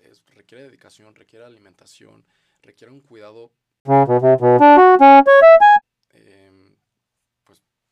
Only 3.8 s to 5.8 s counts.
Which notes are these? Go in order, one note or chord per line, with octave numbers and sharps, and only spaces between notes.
C#3
B2
C3
B2
D4
F#4
C#4
C#5
E5
G#5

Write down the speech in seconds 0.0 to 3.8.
requiere dedicación, requiere alimentación, requiere un cuidado,